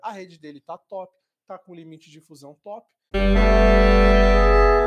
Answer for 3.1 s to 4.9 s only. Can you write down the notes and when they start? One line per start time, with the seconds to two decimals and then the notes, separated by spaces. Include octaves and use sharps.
3.14 F#1 G2 G3
3.35 G3 A3 B3 E5 A5
4.34 G#4